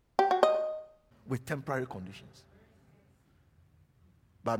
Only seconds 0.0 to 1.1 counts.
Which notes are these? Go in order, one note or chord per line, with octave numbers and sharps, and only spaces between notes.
G4
F#4
D#5